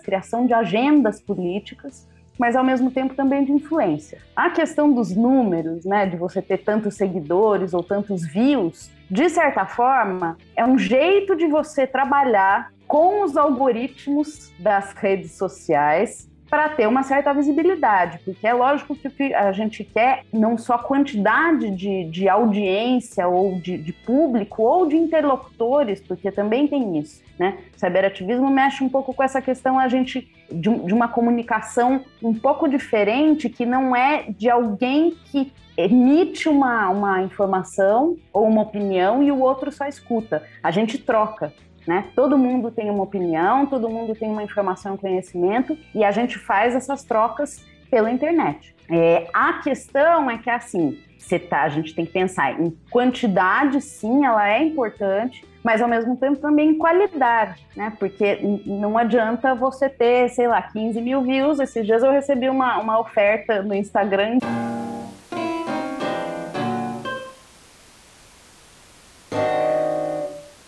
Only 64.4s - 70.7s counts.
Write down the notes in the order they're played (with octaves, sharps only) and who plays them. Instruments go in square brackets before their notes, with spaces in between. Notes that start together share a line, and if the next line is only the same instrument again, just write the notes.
[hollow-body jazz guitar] G2 A#2 E3 D4
E4 F4
C4 C#4 D#4
E3 F3 G#3 C4 D4
A#2 D3 F#3 F#4
C5
[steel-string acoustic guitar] D#3 C4 D4 F#4 D#5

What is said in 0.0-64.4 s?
criação de agendas políticas, mas ao mesmo tempo também de influência. A questão dos números, né, de você ter tantos seguidores ou tantos views, de certa forma, é um jeito de você trabalhar com os algoritmos das redes sociais para ter uma certa visibilidade, porque é lógico que a gente quer não só quantidade de, de audiência ou de, de público ou de interlocutores, porque também tem isso, né? O cyberativismo mexe um pouco com essa questão a gente de, de uma comunicação um pouco diferente, que não é de alguém que emite uma, uma informação ou uma opinião e o outro só escuta. A gente troca. Né? Todo mundo tem uma opinião, todo mundo tem uma informação, um conhecimento, e a gente faz essas trocas pela internet. É, a questão é que assim, tá, a gente tem que pensar em quantidade, sim, ela é importante, mas ao mesmo tempo também qualidade, né? Porque não adianta você ter, sei lá, 15 mil views. Esses dias eu recebi uma, uma oferta no Instagram